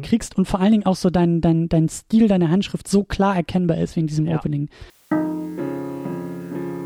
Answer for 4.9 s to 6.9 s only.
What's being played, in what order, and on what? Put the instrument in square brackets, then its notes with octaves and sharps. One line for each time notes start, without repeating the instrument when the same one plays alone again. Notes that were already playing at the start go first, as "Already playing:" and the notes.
[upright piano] F2 [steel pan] D#4
[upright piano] C#3 F3
F2
C#3 F3